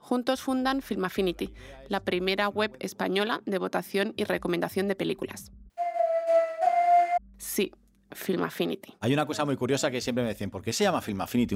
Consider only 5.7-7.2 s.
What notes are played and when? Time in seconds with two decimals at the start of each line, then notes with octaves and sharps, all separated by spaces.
5.78 F5
5.95 F5
5.99 E5
6.28 E5
6.62 F#5
6.66 F5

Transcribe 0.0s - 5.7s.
Juntos fundan Film Affinity, la primera web española de votación y recomendación de películas.